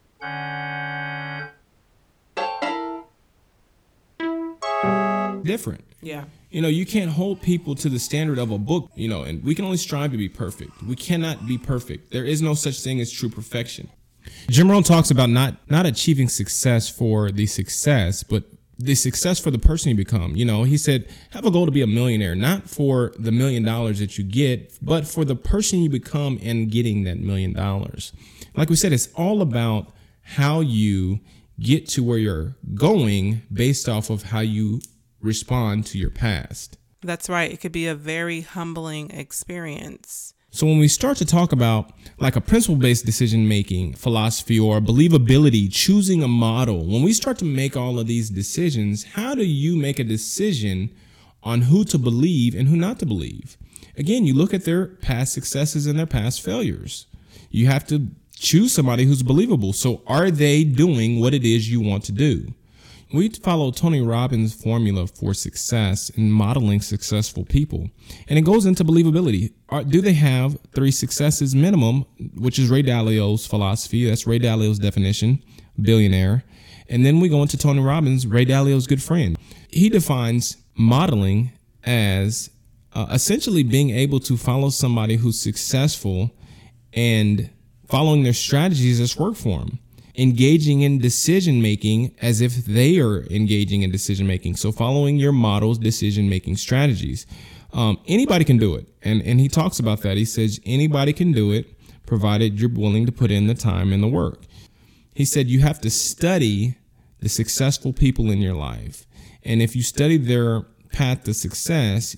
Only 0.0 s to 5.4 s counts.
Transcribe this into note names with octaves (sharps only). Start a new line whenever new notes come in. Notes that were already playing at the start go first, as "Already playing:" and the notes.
D3 C#4 F#5 G6
A4 C5 C#5 F5 G5
E4 A4 A#4 F5 B5
E4
G#4 C#5 E5 C#6
B2 G3